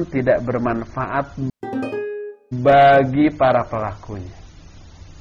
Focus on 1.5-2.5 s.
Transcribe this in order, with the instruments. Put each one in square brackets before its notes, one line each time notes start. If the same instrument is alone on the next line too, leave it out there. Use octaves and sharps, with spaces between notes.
[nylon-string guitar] G4
C4
D#5
G#4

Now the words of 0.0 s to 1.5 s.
tidak bermanfaat